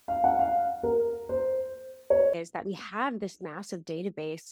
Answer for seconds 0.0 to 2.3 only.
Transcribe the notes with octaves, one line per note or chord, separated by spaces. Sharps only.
F5
F#5
F5
A#4
C5
C#5